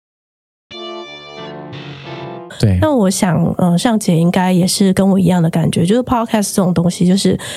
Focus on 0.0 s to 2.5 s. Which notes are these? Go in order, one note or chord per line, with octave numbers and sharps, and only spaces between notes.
A3 F4 D5
D2
D3 F3 A3
C#3 A#3
C2 E3 F3 G3 A4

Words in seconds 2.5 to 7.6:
对。那我想，嗯，尚姐应该也是跟我一样的感觉，就是 podcast 这种东西，就是